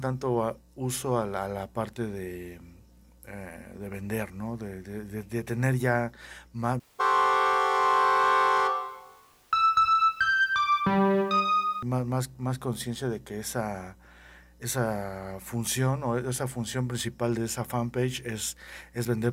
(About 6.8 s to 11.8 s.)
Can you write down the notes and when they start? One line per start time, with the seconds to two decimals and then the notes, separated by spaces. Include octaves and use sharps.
7.00 G4 A4 C5 F#5 C6 C#6
9.53 E6
9.77 E6
10.21 G6
10.56 D6
10.86 G3
11.31 D#6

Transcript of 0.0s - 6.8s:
tanto uso a la, parte de, eh, de vender, ¿no? De, tener ya más,